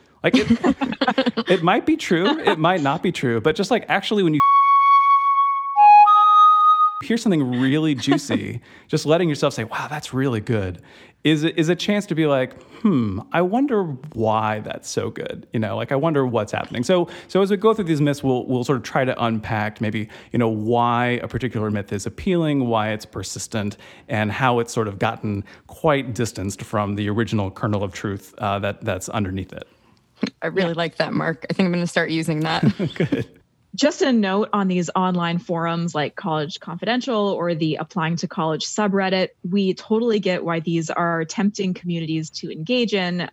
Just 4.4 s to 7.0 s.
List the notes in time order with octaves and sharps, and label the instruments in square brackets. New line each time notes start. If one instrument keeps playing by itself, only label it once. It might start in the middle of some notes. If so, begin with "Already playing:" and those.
Already playing: [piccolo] C#6
G#5
D#6